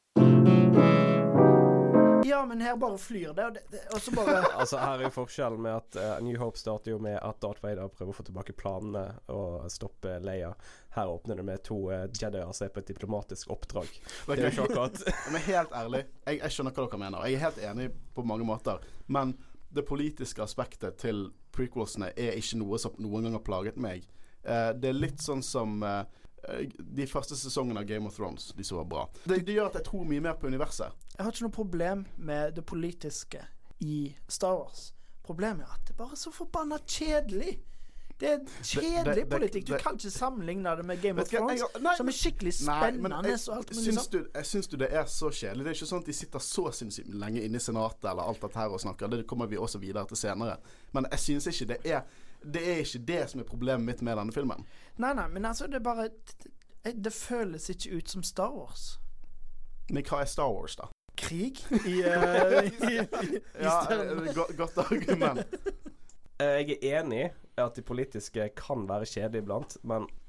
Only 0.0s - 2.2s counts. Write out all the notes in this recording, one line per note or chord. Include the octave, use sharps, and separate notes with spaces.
A2 C3 F3 A3 D4
F#3
E3 G#3 C#4 E4 G#4
C#3 F#3 B3 D#4 G4
A3 C4 D#4